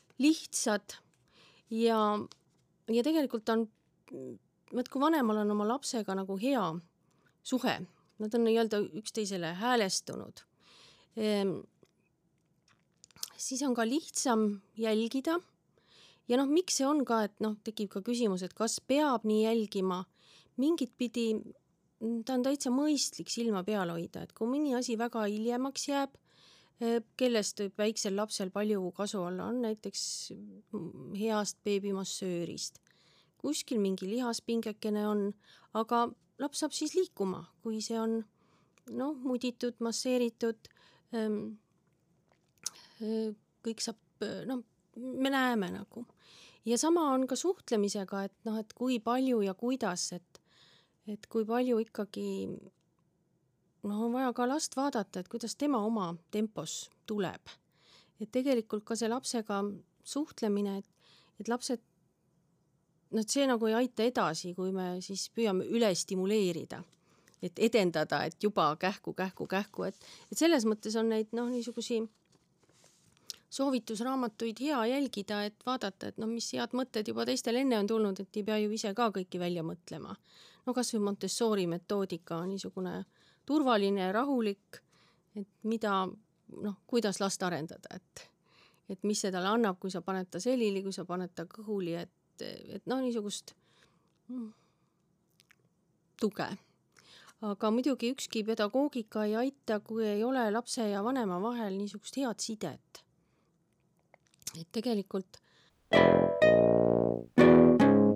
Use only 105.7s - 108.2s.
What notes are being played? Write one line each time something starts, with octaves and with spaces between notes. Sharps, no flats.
F1 B4 D5 E5
A#1 D#5
E2 B3 F#4 D5
G#2 G#3 C#4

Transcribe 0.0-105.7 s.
lihtsad ja, ja tegelikult on vot kui vanemal on oma lapsega nagu hea suhe, nad on nii-öelda üksteisele häälestunud, ehm, siis on ka lihtsam jälgida ja noh, miks see on ka, et noh, tekib ka küsimus, et kas peab nii jälgima, mingit pidi ta on täitsa mõistlik silma peal hoida, et kui mõni asi väga hiljemaks jääb, kellest võib väiksel lapsel palju kasu olla, on näiteks heast beebimassöörist kuskil mingi lihaspingekene on, aga laps saab siis liikuma, kui see on noh, muditud, masseeritud, ehm, eh, kõik saab, noh, me näeme nagu. ja sama on ka suhtlemisega, et noh, et kui palju ja kuidas, et et kui palju ikkagi noh, on vaja ka last vaadata, et kuidas tema oma tempos tuleb. et tegelikult ka see lapsega suhtlemine, et, et lapsed noh, et see nagu ei aita edasi, kui me siis püüame üle stimuleerida, et edendada, et juba kähku, kähku, kähku, et, et selles mõttes on neid noh, niisugusi soovitusraamatuid hea jälgida, et vaadata, et noh, mis head mõtted juba teistel enne on tulnud, et ei pea ju ise ka kõiki välja mõtlema. no kas või Montessori metoodika on niisugune turvaline, rahulik, et mida noh, kuidas last arendada, et et mis see talle annab, kui sa paned ta selili, kui sa paned ta kõhuli, et, et noh, niisugust mm, tuge. aga muidugi ükski pedagoogika ei aita, kui ei ole lapse ja vanema vahel niisugust head sidet. Et tegelikult